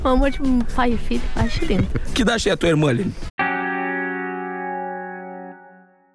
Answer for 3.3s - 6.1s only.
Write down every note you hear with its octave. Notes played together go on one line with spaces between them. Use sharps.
F#3 C#4 G4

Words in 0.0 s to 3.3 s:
O amor de pai e filho. Acho lindo. Que idade é a tua irmã, Aline?